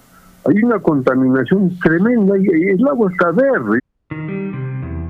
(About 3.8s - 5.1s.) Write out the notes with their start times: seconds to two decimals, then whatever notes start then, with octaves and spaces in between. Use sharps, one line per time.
4.11 D#3
4.28 G3
4.53 C3
4.82 E2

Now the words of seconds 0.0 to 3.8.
Hay una contaminación tremenda y, el agua está verde.